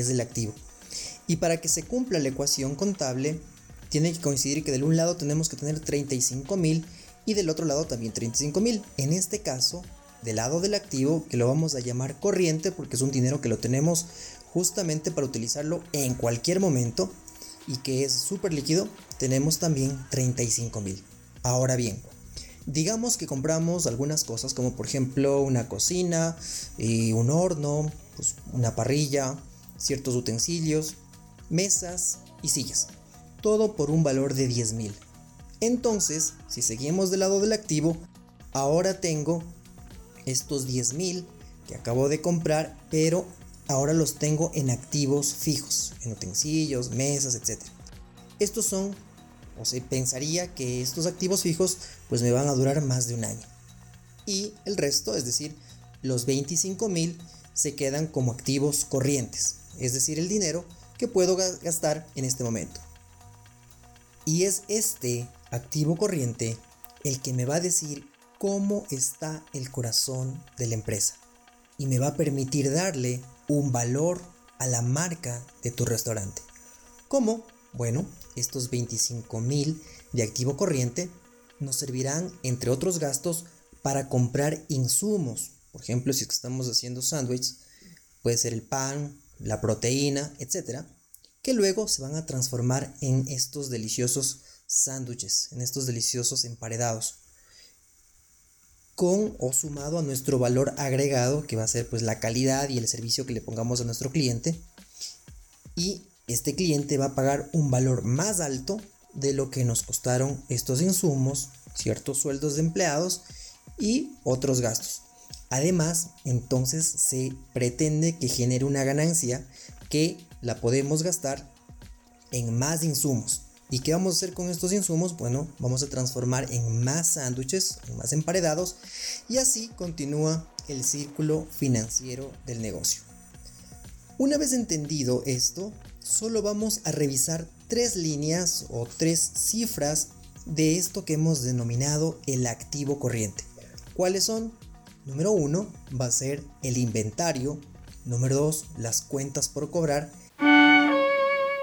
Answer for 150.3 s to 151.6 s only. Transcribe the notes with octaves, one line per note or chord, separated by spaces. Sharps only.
D4 F#5
C#5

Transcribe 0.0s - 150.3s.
es el activo. Y para que se cumpla la ecuación contable, tiene que coincidir que del un lado tenemos que tener 35 mil y del otro lado también 35 mil. En este caso, del lado del activo, que lo vamos a llamar corriente porque es un dinero que lo tenemos justamente para utilizarlo en cualquier momento y que es súper líquido, tenemos también 35 mil. Ahora bien, digamos que compramos algunas cosas como por ejemplo una cocina, y un horno, pues, una parrilla, ciertos utensilios, mesas y sillas. Todo por un valor de 10 mil. Entonces, si seguimos del lado del activo, ahora tengo estos 10 mil que acabo de comprar, pero ahora los tengo en activos fijos, en utensilios, mesas, etc. Estos son, o se pensaría que estos activos fijos pues me van a durar más de un año. Y el resto, es decir, los 25 mil se quedan como activos corrientes, es decir, el dinero que puedo gastar en este momento. Y es este activo corriente el que me va a decir cómo está el corazón de la empresa y me va a permitir darle un valor a la marca de tu restaurante. ¿Cómo? Bueno, estos 25 mil de activo corriente nos servirán, entre otros gastos, para comprar insumos. Por ejemplo, si estamos haciendo sándwiches, puede ser el pan, la proteína, etcétera, que luego se van a transformar en estos deliciosos sándwiches, en estos deliciosos emparedados con o sumado a nuestro valor agregado, que va a ser pues la calidad y el servicio que le pongamos a nuestro cliente. Y este cliente va a pagar un valor más alto de lo que nos costaron estos insumos, ciertos sueldos de empleados y otros gastos. Además, entonces se pretende que genere una ganancia que la podemos gastar en más insumos. ¿Y qué vamos a hacer con estos insumos? Bueno, vamos a transformar en más sándwiches, más emparedados, y así continúa el círculo financiero del negocio. Una vez entendido esto, solo vamos a revisar tres líneas o tres cifras de esto que hemos denominado el activo corriente. ¿Cuáles son? Número uno va a ser el inventario, número dos las cuentas por cobrar